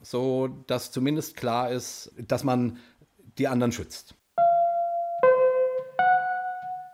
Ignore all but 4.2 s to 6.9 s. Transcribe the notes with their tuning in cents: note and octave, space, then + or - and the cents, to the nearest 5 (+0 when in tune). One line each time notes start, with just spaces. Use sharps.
F5 -30
C5 -30
F#5 -10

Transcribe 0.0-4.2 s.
so dass zumindest klar ist, dass man die anderen schützt.